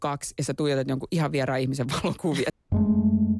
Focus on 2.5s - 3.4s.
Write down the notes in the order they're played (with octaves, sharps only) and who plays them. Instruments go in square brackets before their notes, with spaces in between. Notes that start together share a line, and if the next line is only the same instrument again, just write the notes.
[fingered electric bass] F#2 G#3 A3